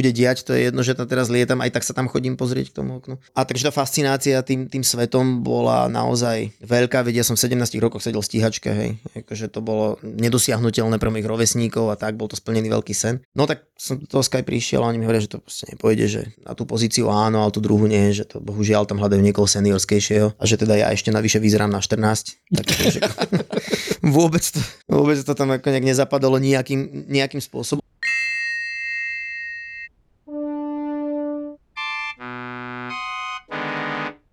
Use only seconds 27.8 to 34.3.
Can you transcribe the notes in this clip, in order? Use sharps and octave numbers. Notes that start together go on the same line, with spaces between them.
A#6 C7 E7
D4
A5 C6 D6
B2
F#5 C6 D#6
D3 D#3 G#3 B3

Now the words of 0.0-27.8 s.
bude diať. To je jedno, že tam teraz lietam, aj tak sa tam chodím pozrieť k tomu oknu. A takže tá fascinácia tým, tým svetom bola naozaj veľká. Vedia, som v 17 rokoch sedel v stíhačke, hej. Akože to bolo nedosiahnutelné pre mojich rovesníkov a tak, bol to splnený veľký sen. No tak som do Sky prišiel a oni mi hovoria, že to proste nepôjde, že na tú pozíciu áno, ale tú druhú nie, že to bohužiaľ tam hľadajú niekoho seniorskejšieho a že teda ja ešte navyše vyzerám na 14. Takže, vôbec, to, vôbec to tam ako nejak nezapadalo nejakým, nejakým spôsobom.